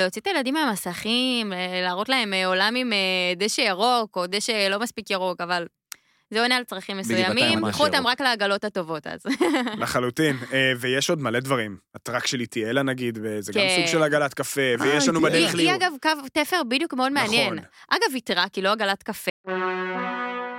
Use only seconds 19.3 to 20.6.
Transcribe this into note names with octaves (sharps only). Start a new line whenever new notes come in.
F#3
B3